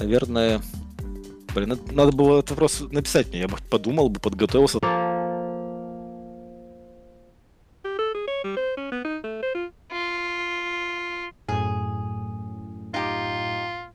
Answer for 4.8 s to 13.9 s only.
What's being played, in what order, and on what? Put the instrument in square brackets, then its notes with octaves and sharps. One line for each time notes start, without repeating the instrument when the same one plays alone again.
[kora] F3 A#3 A4
[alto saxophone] G4
A4
G#4
C#5
G3
C5
C#4
B3
D#4
A3
C5
F4
[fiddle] F4
[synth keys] F#2 A2 [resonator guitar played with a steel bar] G#4
[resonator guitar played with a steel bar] D#4 G4 [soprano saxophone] F4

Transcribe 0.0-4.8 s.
Наверное, Блин, надо, надо было этот вопрос написать мне, я бы подумал бы, подготовился.